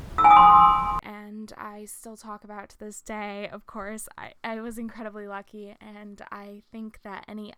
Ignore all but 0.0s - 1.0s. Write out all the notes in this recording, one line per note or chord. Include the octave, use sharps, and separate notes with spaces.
E6
G#5
D#6
C6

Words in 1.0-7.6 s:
and I still talk about to this day. Of course, I, I was incredibly lucky, and I think that any